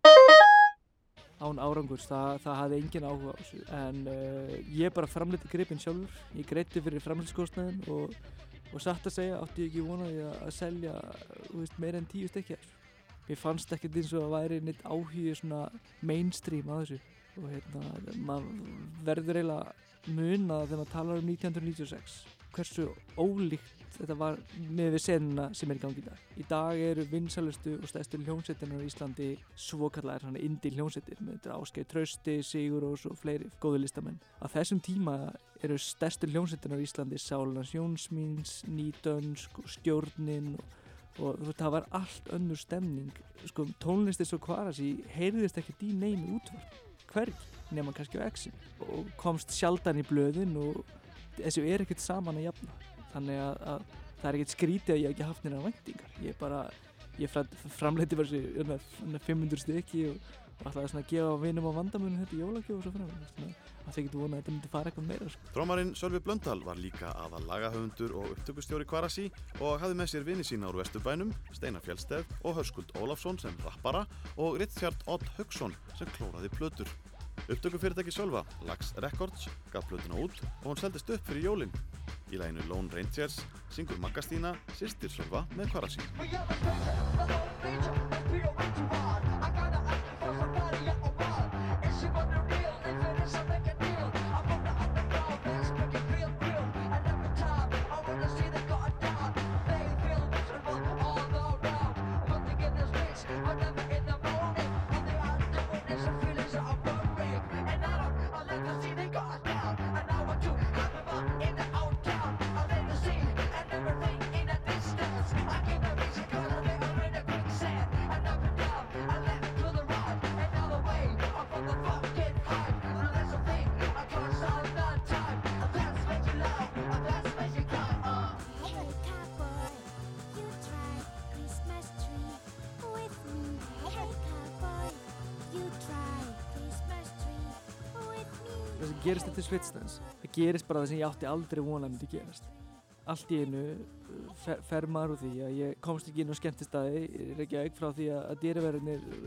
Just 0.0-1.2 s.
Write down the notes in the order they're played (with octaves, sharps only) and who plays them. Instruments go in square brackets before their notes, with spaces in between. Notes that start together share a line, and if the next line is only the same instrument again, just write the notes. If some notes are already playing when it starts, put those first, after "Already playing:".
[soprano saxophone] D#5
C5
D#5
G#5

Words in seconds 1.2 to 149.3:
án árangurs, það, það hafði engin áhuga á þessu. En uh, ég bara framleiti gripin sjálfur, ég greitti fyrir framleitskostnaðin og, og satt að segja átti ég ekki vonaði að, að selja veist, meira en tíu þess mér fannst ekkert eins og að væri neitt áhugi svona mainstream að þessu. Og hérna, maður verður eiginlega muna þegar maður talar um 1996 hversu ólíkt þetta var með við senuna sem er í gangi í dag. Í dag eru vinsalustu og stæðstu hljómsettinur í Íslandi svokallar svona indi hljómsettir með þetta áskeið Trausti, Sigurós og fleiri góðu listamenn. Á þessum tíma eru stæðstu hljómsettinur í Íslandi Sálans Jónsmíns, Nýdönsk og Stjórnin og og það var allt önnur stemning sko tónlistir svo kvarasi heyrðist ekkert í neinu útvarp hverg nema kannski á exin og komst sjaldan í blöðin og þessu er ekkert saman að jafna. Þannig að, að það er ekkert skrítið að ég hef ekki haft neina væntingar. Ég bara, ég framleiti þessi 500 stykki og, og svona að gefa vinum á vandamunum þetta í jólagjöf og svo fram það getur vonað að þetta myndi fara eitthvað meira sko. Drómarinn Sölvi Blöndal var líka aðal lagahöfundur og upptökustjóri Kvarasi og hafði með sér vini sína úr Vesturbænum Steinar Fjellsteð og Höskuld Ólafsson sem rappara og Rittjard Odd Haugsson sem klóraði plötur Upptökufyrirtæki Sölva, Lax Records, gaf plötuna út og hún seldist upp fyrir jólinn. Í læginu Lone Rangers syngur Maggastína sýstir Sölva með Kvarasi. Gerist þetta Svitsdans það gerist bara það sem ég átti aldrei vonað myndi gerast. Allt í einu fer, fer maður úr því að ég komst ekki inn á skemmtistæði Reykjavík frá því að dýraverðinir